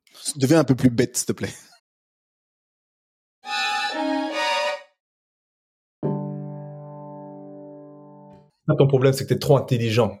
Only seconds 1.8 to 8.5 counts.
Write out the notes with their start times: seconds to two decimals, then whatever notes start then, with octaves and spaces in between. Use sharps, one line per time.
3.48 G5 G#5 D#6 E6 F#6 A6
3.92 C#4 D#4 G#5
4.32 C#5 D5 F#5 A#5 B5 D#6
6.03 D3 G3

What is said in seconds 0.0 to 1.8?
Deviens un peu plus bête, s'il te plaît.